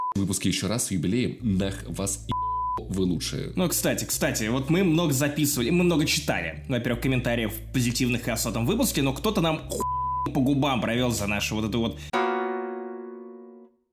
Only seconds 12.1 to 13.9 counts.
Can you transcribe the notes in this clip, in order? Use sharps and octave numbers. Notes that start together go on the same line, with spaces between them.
A#3 B3 F4 F#4 C#5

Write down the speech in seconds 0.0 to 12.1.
выпуски еще раз с юбилеем. Нах вас и вы лучшие. Ну, кстати, кстати, вот мы много записывали, мы много читали, во-первых, комментариев позитивных о сотом выпуске, но кто-то нам по губам провел за нашу вот эту вот